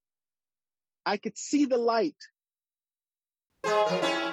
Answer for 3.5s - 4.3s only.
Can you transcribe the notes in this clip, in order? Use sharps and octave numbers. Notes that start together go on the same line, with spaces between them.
G#3 G#4 C5
F3 A#4
C4 C#4 E4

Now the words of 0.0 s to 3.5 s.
I could see the light.